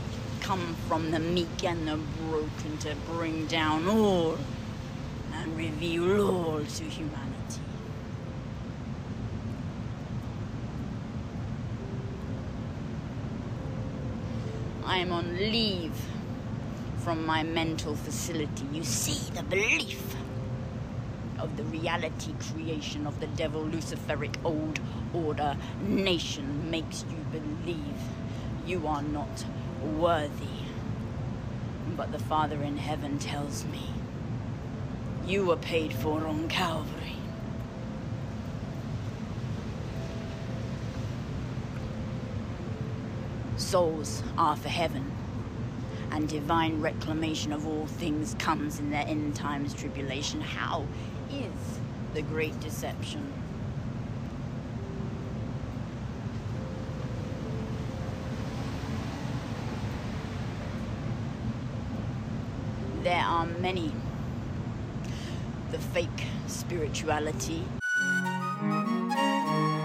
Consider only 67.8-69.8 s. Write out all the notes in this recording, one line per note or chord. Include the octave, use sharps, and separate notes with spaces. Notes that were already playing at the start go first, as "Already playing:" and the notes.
Already playing: F#6
C#3 F#3
A#5
D#6
D#3 G#3
D#6
F#3 A#3 C#6
G#5
G#3 C#4 A#5
D#3 G#3 C#6